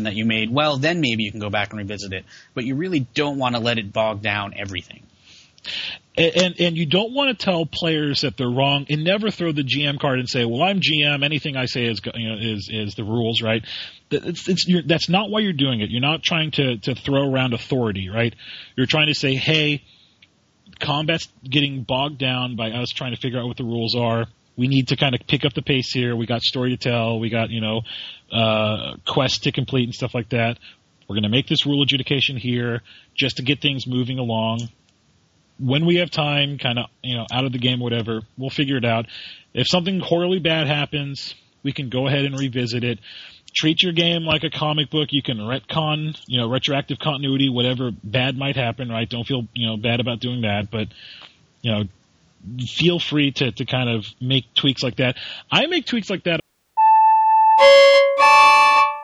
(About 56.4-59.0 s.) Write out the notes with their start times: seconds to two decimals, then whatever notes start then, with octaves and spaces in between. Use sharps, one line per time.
56.77 A5
57.59 C#5 C6
58.18 D5 A5 C#6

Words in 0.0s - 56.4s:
that you made, well, then maybe you can go back and revisit it. But you really don't want to let it bog down everything. And and you don't want to tell players that they're wrong and never throw the GM card and say, "Well, I'm GM. Anything I say is you know, is is the rules." Right? It's, it's, that's not why you're doing it. You're not trying to to throw around authority. Right? You're trying to say, "Hey, combat's getting bogged down by us trying to figure out what the rules are." We need to kind of pick up the pace here. We got story to tell. We got, you know, uh, quests to complete and stuff like that. We're going to make this rule adjudication here just to get things moving along when we have time, kind of, you know, out of the game, whatever, we'll figure it out. If something horribly bad happens, we can go ahead and revisit it. Treat your game like a comic book. You can retcon, you know, retroactive continuity, whatever bad might happen, right? Don't feel, you know, bad about doing that, but, you know, feel free to, to kind of make tweaks like that. I make tweaks like that